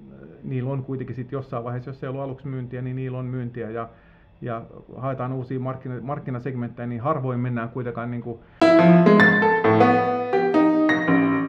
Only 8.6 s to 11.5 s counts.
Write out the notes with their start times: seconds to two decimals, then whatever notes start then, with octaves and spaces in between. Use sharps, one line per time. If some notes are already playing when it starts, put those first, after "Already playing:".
8.61 E4
8.79 F3
9.06 G#3
9.20 A6
9.42 A4
9.64 A2
9.80 B3
10.33 G4
10.54 D#4
10.89 A#6
11.08 A1